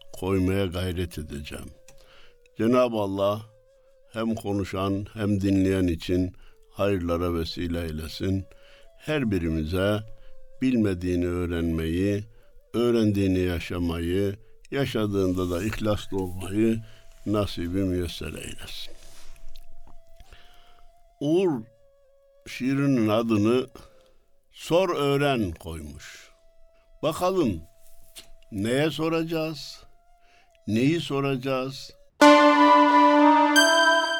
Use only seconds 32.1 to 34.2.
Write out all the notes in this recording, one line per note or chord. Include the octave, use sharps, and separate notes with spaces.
D4 C6
B5
B5
D#4
E4 G6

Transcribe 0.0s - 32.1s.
koymaya gayret edeceğim. Cenab-ı Allah hem konuşan hem dinleyen için hayırlara vesile eylesin. Her birimize bilmediğini öğrenmeyi, öğrendiğini yaşamayı, yaşadığında da ihlaslı olmayı nasibi müyesser eylesin. Uğur şiirinin adını Sor Öğren koymuş. Bakalım neye soracağız? Neyi soracağız?